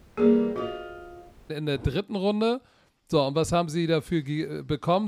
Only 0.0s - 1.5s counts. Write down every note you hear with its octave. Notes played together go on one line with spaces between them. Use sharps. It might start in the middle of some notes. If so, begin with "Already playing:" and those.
E3 G3 A#3 G#4
F4 F#4 D#5